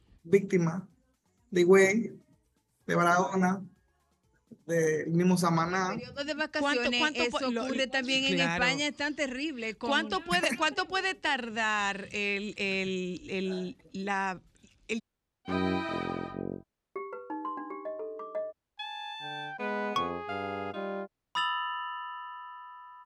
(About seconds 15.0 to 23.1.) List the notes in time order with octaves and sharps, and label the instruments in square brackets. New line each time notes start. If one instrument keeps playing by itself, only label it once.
[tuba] F#2 [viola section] E4 D#5 G5
[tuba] F1
F#1
[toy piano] G4
B4
D#4
C6
D4
G4
D#5
A4
D6
D#5
[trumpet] G#5 [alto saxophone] A5
[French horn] D3 [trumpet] G5
[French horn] G#3 [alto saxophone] B3 [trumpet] B4
[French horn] F2 [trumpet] G#4 [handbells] C#6
[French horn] G2 [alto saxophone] F5
[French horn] G3 [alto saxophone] D#4 [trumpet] F4
[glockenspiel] B5 D#6 E6 A6 F7 F#7